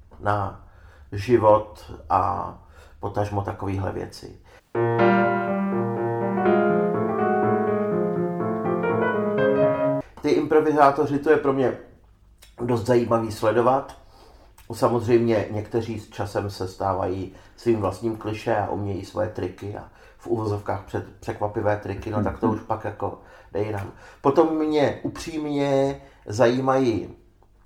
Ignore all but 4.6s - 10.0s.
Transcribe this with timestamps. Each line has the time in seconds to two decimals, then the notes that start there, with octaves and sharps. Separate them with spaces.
4.75 A#2
4.99 G3 F4
5.23 G3
5.48 G3
5.72 A#2
5.96 A#2
6.21 G3
6.37 F#4
6.45 G#3 F4
6.70 F3
6.94 A2
7.09 G4
7.18 G#3 F#4
7.43 A2
7.67 G#3
7.92 F3
8.16 F3
8.40 A2
8.64 F3 G4
8.83 A#4
8.89 A2
9.02 B4
9.13 G#3
9.37 C#3 C5
9.56 D#5
9.62 C#3
9.74 D#5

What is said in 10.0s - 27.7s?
Ty improvizátoři, to je pro mě dost zajímavý sledovat. Samozřejmě někteří s časem se stávají svým vlastním kliše a umějí svoje triky a v uvozovkách před, překvapivé triky, no tak to už pak jako dejím. Potom mě upřímně zajímají